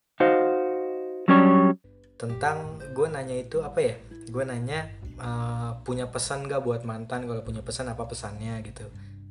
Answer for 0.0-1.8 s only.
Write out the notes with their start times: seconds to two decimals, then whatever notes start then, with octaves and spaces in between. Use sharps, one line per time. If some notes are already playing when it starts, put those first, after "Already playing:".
0.20 D#4 F#4 C5 F5
1.28 F#3 G3 C#4 D4 G4 C#5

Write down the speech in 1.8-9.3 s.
tentang gue nanya itu apa ya? Gue nanya eh, punya pesan gak buat mantan? Kalau punya pesan apa pesannya gitu?